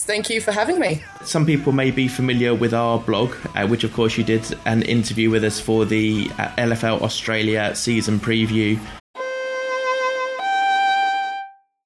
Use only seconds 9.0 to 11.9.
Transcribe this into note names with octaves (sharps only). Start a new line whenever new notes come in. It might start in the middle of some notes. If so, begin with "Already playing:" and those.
C5
G5